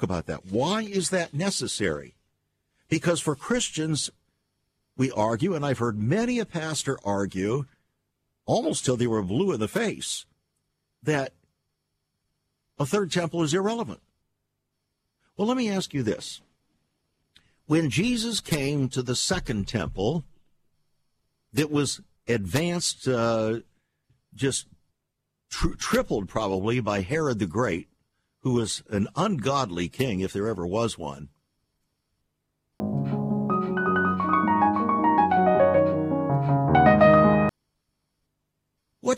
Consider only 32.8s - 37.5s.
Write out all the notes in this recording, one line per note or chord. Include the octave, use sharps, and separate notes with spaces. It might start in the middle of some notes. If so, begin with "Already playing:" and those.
Already playing: G#1
C#3
G#3
G#3
F#3 D#6
F#3
F#6
F#2 D#6
F#6
F#3 D#6
C#6
D#4
D#6
C#6
G#2 A#5
D#4 G#5
C#6
A#3
C#6
D#4
A#5
F#2 G#5
F#5
F#3
D#5
F#2 C#5
D#3 C#5
D#3
C#4
C#3
C#3
D#2
F#5
G#2 D#5
D#5
D#3
D#6
G#3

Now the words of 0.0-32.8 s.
about that. Why is that necessary? Because for Christians, we argue, and I've heard many a pastor argue, almost till they were blue in the face, that a third temple is irrelevant. Well, let me ask you this. When Jesus came to the second temple that was advanced, uh, just tri- tripled probably by Herod the Great, who was an ungodly king if there ever was one,